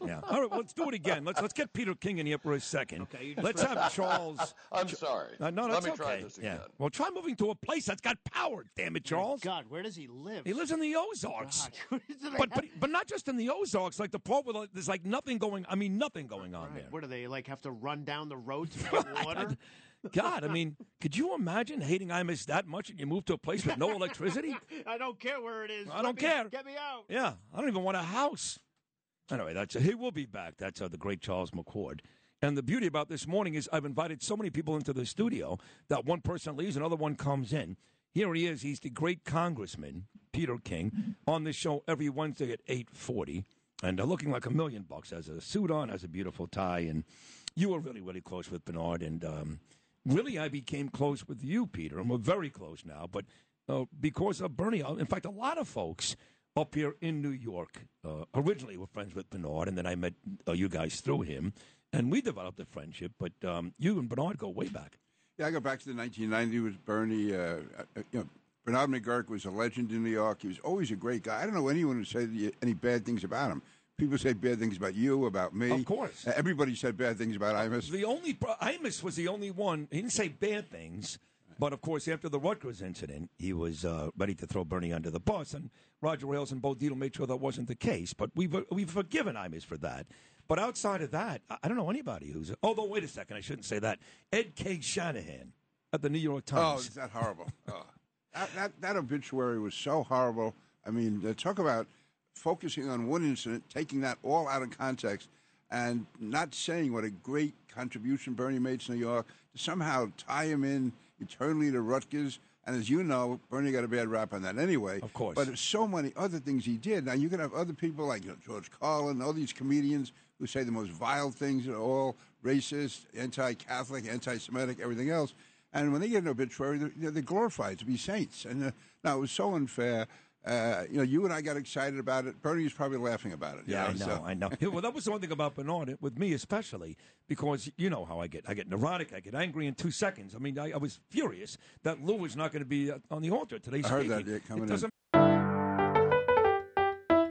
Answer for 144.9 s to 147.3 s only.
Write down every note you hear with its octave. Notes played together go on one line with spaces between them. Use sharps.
G2 D3 G3 E4
G4
A4
B4
B4
A4
G4
G4
E4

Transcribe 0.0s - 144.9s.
Yeah. All right. Well, let's do it again. Let's let's get Peter King in here for a second. Okay, you just- let's have Charles. I'm sorry. Uh, no, Let that's me okay. try this Yeah. Well, try moving to a place that's got power. Damn it, Charles. God, where does he live? He lives in the Ozarks. but, but but not just in the Ozarks. Like the part where there's like nothing going. I mean, nothing going on there. What do they like? Have to run down the road to get water? God, I mean, could you imagine hating Imus that much and you move to a place with no electricity? I don't care where it is. I Let don't me- care. Get me out. Yeah, I don't even want a house. Anyway, that's he will be back. That's uh, the great Charles McCord. And the beauty about this morning is I've invited so many people into the studio that one person leaves, another one comes in. Here he is. He's the great Congressman Peter King on this show every Wednesday at eight forty, and uh, looking like a million bucks. Has a suit on, has a beautiful tie, and you were really really close with Bernard, and um, really I became close with you, Peter, and we're very close now. But uh, because of Bernie, uh, in fact, a lot of folks up here in New York uh, originally were friends with Bernard, and then I met uh, you guys through him, and we developed a friendship. But um, you and Bernard go way back. Yeah, I go back to the 1990 with Bernie. Uh, uh, you know, Bernard McGuirk was a legend in New York. He was always a great guy. I don't know anyone who said any bad things about him. People say bad things about you, about me. Of course. Uh, everybody said bad things about Imus. The only Imus was the only one. He didn't say bad things, but of course, after the Rutgers incident, he was uh, ready to throw Bernie under the bus, and Roger Ailes and Bo Dietl made sure that wasn't the case. But we've we've forgiven Imus for that. But outside of that, I I don't know anybody who's. Although, wait a second, I shouldn't say that. Ed K. Shanahan at the New York Times. Oh, is that horrible? oh. that, that, that obituary was so horrible. I mean, uh, talk about focusing on one incident, taking that all out of context, and not saying what a great contribution Bernie made to New York, to somehow tie him in eternally to Rutgers. And as you know, Bernie got a bad rap on that anyway. Of course. But so many other things he did. Now, you can have other people like you know, George Carlin, all these comedians who say the most vile things at all racist, anti Catholic, anti Semitic, everything else. And when they get an obituary, they're, they're glorified to be saints. And uh, now it was so unfair. Uh, you know, you and I got excited about it. Bernie was probably laughing about it. you Yeah, I know, so- I know. Well, that was the one thing about Bernard, with me especially, because you know how I get. I get neurotic. I get angry in two seconds. I mean, I, I was furious that Lou was not going to be uh, on the altar today. I heard that, yeah, coming it doesn't in.